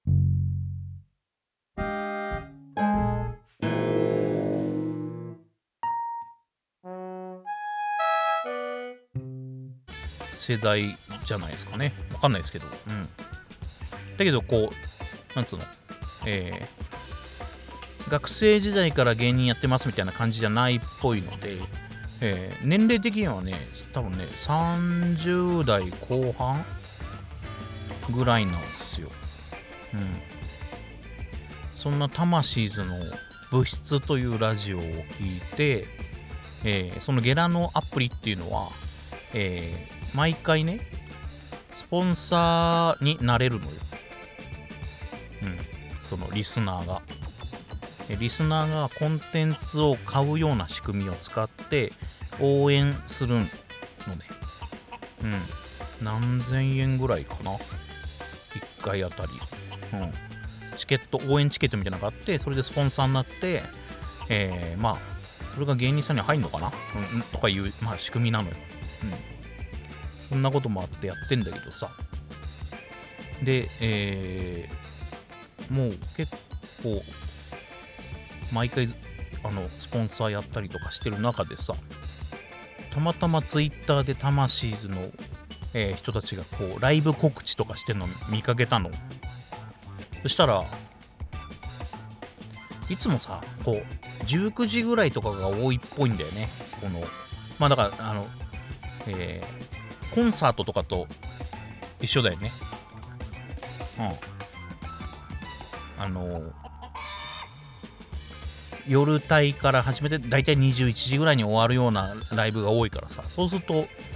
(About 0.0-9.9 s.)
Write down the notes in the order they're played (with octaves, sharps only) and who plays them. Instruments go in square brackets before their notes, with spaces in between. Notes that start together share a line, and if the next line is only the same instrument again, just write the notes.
[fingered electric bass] F#1
[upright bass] G#3 D4 [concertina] G4 D#5 F5
[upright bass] D3 C#4
[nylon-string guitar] G#3 G#5 [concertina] A4 C5
[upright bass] D#1 A#1 [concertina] G#4 A4
[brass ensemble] G#1 [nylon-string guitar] A#2 E3 [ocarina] E4
[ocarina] D#4
[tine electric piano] A#5
[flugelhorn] F#3
G#5
[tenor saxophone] E5
[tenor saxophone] B3 [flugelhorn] D5
[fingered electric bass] C3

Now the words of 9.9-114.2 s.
世代じゃないですかね。わかんないですけど。うん。だけど、こう、なんつうの、えー、学生時代から芸人やってますみたいな感じじゃないっぽいので、えー、年齢的にはね、多分ね、30代後半 ぐらいなんですよ。うん。そんな魂ズの物質というラジオを聞いて、えー、そのゲラのアプリっていうのは、えー、毎回ね、スポンサーになれるのよ。うん。そのリスナーが。リスナーがコンテンツを買うような仕組みを使って応援するのね。うん。何千円ぐらいかな？1回あたり。うん。チケット、応援チケットみたいなのがあって、それでスポンサーになって、えー、まあ、それが芸人さんに入るのかな、うん、とかいう、まあ、仕組みなのよ。うん。そんなこともあってやってんだけどさ。で、えー、もう結構、毎回、あの、スポンサーやったりとかしてる中でさ、たまたまツイッターで魂の、えー、人たちがこう、ライブ告知とかしてるの見かけたの。そしたら、いつもさ、こう、19時ぐらいとかが多いっぽいんだよね。この、まあだから、あの、えー、コンサートとかと一緒だよね。うん。あの、夜帯から始めて、だいたい21時ぐらいに終わるようなライブが多いからさ、そうすると、